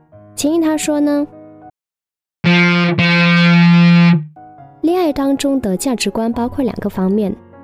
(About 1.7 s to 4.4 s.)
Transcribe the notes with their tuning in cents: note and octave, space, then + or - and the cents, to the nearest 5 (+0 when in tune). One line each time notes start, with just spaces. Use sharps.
F3 +0
F3 -25